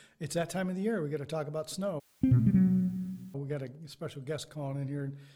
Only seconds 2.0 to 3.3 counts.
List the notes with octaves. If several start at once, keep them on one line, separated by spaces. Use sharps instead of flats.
C4
B2
A3
G3
F#3